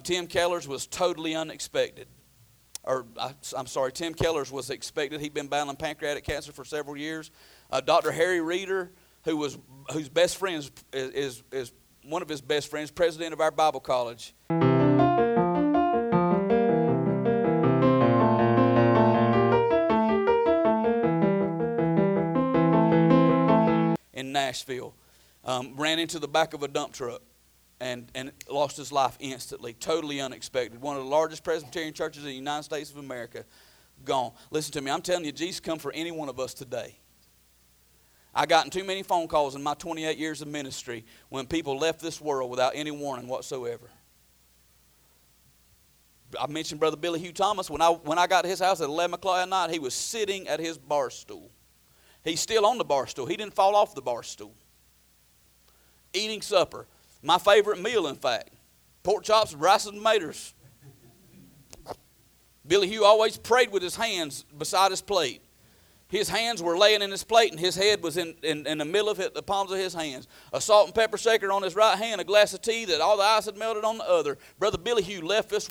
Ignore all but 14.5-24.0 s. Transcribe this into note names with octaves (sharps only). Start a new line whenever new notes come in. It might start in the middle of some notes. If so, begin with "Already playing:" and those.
Already playing: E3
C3
D4
F4
A#3
F3
D4
F4
A#3
F3
G3
A#3
E3
C3
G3
A#3
E3
C3
C4
A#2
A3
A#2
C4
A#2
A3
A#2
G4
A#4
E4
A3
G4
A#4
E4
A3
A#3
E3
G3
E3
A#3
E3
G3
E3
C4
E3
A3
E3
C4
E3
A3
E3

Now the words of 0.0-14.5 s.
Tim Keller's was totally unexpected. Or, I, am sorry, Tim Keller's was expected. He'd been battling pancreatic cancer for several years. Uh, Dr. Harry Reeder, who was whose best friend is, is, is one of his best friends, president of our Bible college